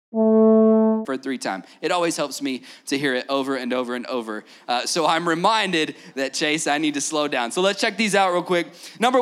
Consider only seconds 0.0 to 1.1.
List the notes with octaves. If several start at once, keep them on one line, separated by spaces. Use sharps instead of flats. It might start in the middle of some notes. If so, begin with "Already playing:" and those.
A3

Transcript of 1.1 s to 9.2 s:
for a three time. It always helps me to hear it over and over and over. Uh, so I'm reminded that Chase, I need to slow down. So let's check these out real quick. Number